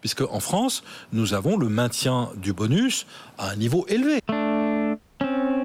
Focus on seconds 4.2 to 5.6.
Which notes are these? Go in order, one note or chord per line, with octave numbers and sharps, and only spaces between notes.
A3 D4
C4 C#4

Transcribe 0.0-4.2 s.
Puisque en France, nous avons le maintien du bonus à un niveau élevé.